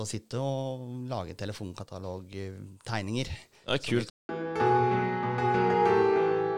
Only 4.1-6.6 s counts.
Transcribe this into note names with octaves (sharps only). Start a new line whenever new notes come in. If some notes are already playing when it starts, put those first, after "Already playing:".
E3
A4
B2 F#4 G#4
F#3
B2
F#4 G#4
F#3 G#4 A#4
G#4 A#4
A2 G4 A4
E3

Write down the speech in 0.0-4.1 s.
å sitte og lage telefonkatalogtegninger. Ja, kult,